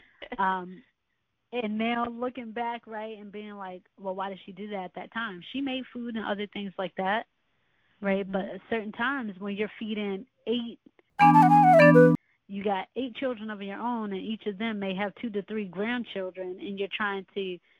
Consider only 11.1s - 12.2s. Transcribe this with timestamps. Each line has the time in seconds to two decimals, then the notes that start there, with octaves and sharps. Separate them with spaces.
11.20 E3 B3 D4 G#5
11.34 A5
11.43 F#5
11.50 G#5
11.64 F#5
11.74 E5
11.79 E3 B3 D4 D5
11.95 B4